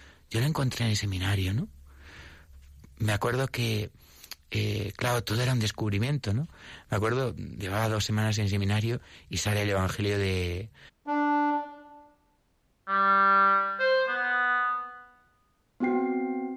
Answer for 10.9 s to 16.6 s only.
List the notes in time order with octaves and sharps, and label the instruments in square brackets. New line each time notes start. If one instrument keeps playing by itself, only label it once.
[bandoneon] D4
[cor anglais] G3
C5
B3
[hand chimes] B3 C4 F#4 G5 C7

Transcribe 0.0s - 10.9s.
yo lo encontré en el seminario, ¿no? Me acuerdo que, eh, claro, todo era un descubrimiento, ¿no? Me acuerdo, llevaba dos semanas en seminario y sale el Evangelio de,